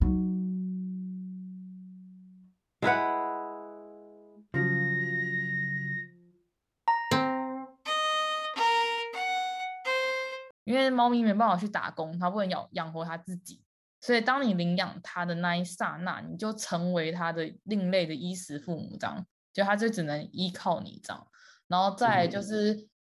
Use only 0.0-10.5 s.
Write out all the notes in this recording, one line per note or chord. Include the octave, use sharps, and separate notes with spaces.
F#3 D#4
G#3 E4 B4 F#5
C#3 F3 F#3 F4 A#6
A#5
C4
D#5
A#4
F#5
C5